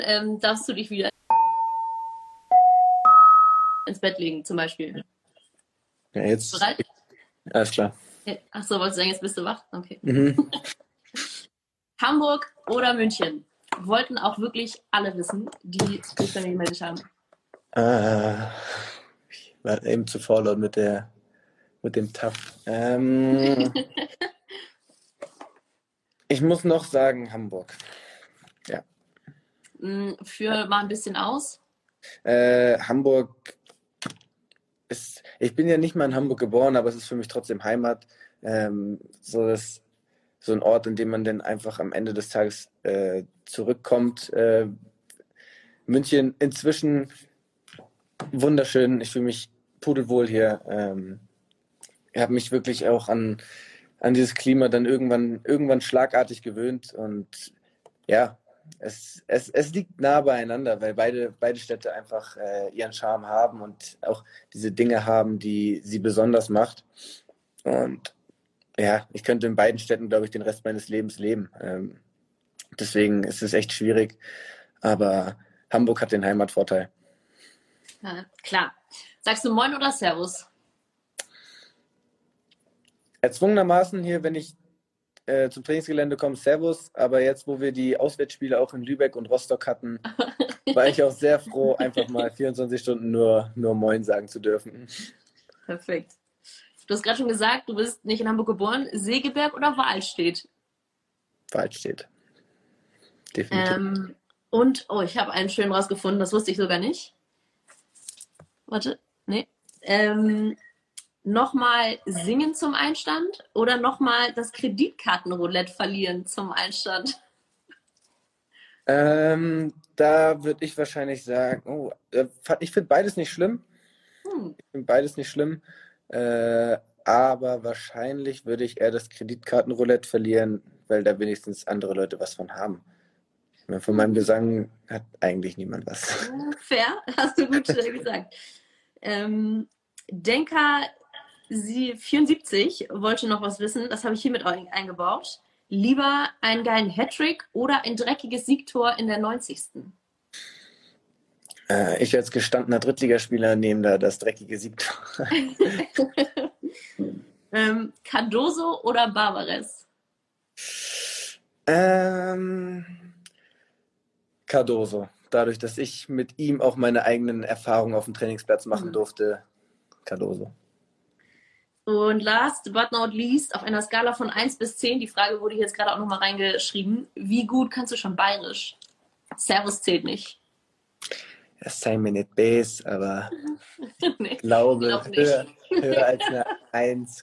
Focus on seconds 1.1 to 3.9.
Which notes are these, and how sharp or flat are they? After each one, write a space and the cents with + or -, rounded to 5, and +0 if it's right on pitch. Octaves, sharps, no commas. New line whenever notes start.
A5 +45
F#5 -20
D#6 +45